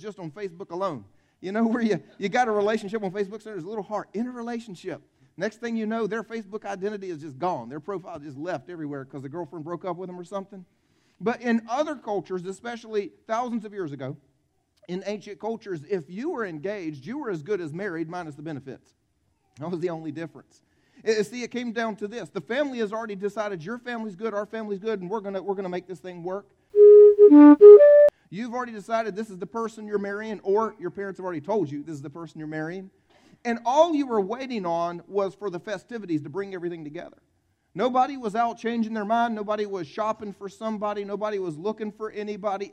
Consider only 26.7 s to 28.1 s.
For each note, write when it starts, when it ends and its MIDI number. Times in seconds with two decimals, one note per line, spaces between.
26.75 27.07 68
27.18 27.28 68
27.29 27.52 62
27.60 27.75 68
27.78 28.06 74